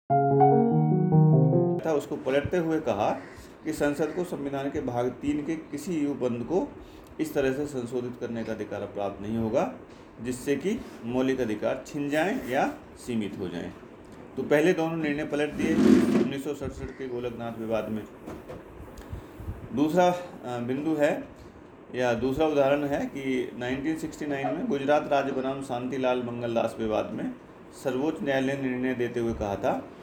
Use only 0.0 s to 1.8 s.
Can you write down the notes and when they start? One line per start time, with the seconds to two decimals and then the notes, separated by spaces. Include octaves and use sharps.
0.10 C#3 F5
0.31 C#3
0.40 F#5
0.51 A#3
0.71 D#3
0.91 F#3
1.12 D#3
1.33 C3
1.53 F3